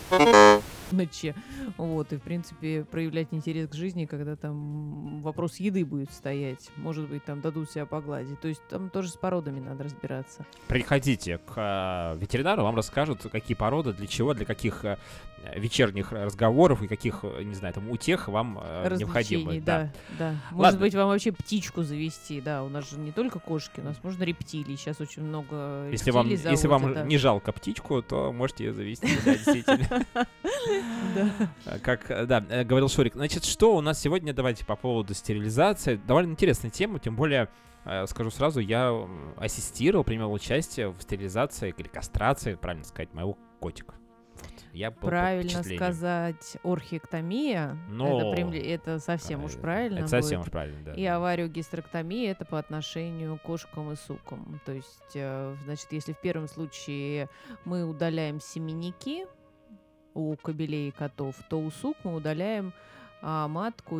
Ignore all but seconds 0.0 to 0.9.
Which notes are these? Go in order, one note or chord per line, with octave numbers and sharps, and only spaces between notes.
F#3
D3
A#3
G#2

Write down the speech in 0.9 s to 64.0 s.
ночи. Вот, и, в принципе, проявлять интерес к жизни, когда там вопрос еды будет стоять. Может быть, там дадут себя погладить. То есть там тоже с породами надо разбираться. Приходите к э, ветеринару, вам расскажут, какие породы, для чего, для каких э, вечерних разговоров и каких, не знаю, там утех вам э, необходимы. Да, да. да. Может быть, вам вообще птичку завести, да. У нас же не только кошки, у нас можно рептилии. Сейчас очень много Если вам, если вам это... не жалко птичку, то можете ее завести, да, действительно. Как, да, э, говорил Шурик. Значит, что у нас сегодня, давайте по поводу стерилизации. Довольно интересная тема, тем более э, скажу сразу, я ассистировал, принимал участие в стерилизации или кастрации, правильно сказать, моего котика. Я правильно сказать орхиэктомия. Но... Это, прям, это совсем уж правильно. Это совсем будет. уж правильно, да. И авариогистерэктомия это по отношению к кошкам и сукам. То есть, э, значит, если в первом случае мы удаляем семенники у кобелей и котов, то у сук мы удаляем а, матку